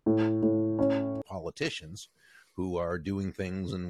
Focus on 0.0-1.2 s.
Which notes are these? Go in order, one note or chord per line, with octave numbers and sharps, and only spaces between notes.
A2
A2
C#4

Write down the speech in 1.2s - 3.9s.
politicians who are doing things in